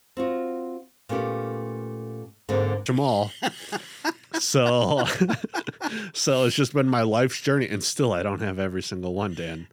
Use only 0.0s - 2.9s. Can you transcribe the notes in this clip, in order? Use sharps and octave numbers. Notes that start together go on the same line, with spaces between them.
C4 F4 F#4
A#2 A3 B3 C#4 G4
G#2 D3 G#3 A#3 C4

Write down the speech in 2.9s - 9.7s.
them all." so, so it's just been my life's journey, and still I don't have every single one, Dan.